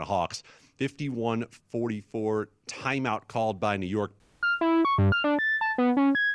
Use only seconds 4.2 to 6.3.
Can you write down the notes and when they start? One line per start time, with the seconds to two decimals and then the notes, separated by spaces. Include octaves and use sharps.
4.43 F6
4.61 E4
4.85 C#6
4.98 G2
5.12 F6
5.24 D4
5.39 A6
5.61 A5
5.78 B3
5.97 C#4
6.15 G#6